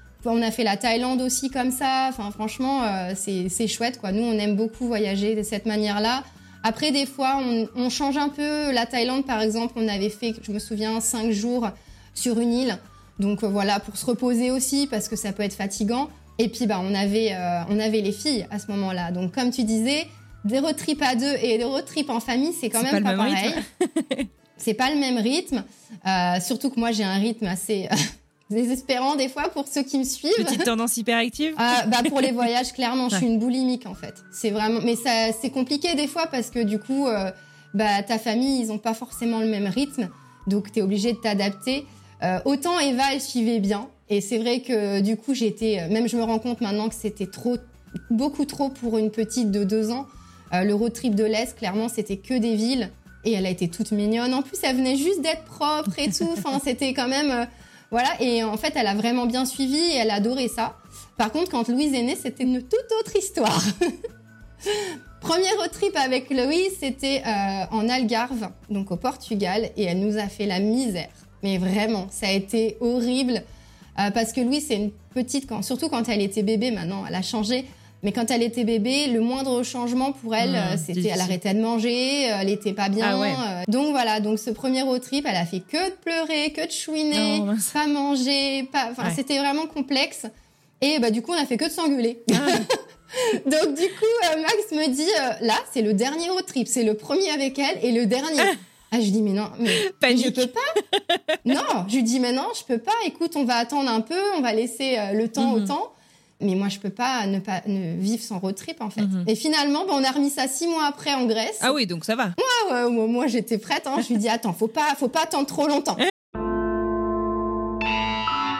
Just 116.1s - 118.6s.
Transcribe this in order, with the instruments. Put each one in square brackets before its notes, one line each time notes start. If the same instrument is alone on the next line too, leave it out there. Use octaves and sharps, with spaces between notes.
[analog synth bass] G#1 [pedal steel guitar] A3 [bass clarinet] F4
[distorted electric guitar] A5 B5
[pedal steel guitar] C#4 F#4 E6